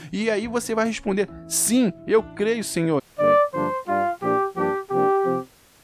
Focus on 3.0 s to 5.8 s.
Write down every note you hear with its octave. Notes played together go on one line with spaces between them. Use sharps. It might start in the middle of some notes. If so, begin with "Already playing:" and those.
G2 D3 A#3 D5
G2 D3 F3 A#3 D4 C5
G2 G3 D4 F4
A#2 F3 D4 G4
G2 F3 A#3 D4 G4
C3 F3 A#3 D4 G4
C3 F3 C4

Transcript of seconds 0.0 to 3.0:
E aí você vai responder: Sim, eu creio, Senhor.